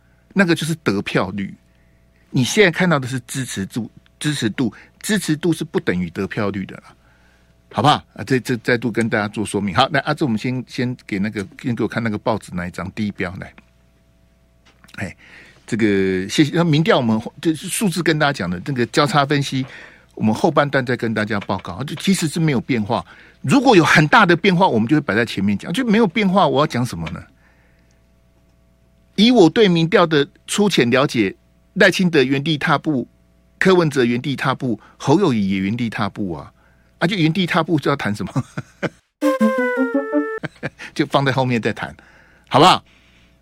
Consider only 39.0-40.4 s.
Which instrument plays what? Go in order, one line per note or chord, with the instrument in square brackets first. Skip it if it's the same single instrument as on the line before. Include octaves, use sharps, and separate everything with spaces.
[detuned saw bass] D4 [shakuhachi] C5
[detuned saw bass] A3 [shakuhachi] C5
[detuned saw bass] B3 [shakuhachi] B4
[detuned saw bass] C4 [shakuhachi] A#4
[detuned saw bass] C#4 [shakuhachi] A4
[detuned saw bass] D4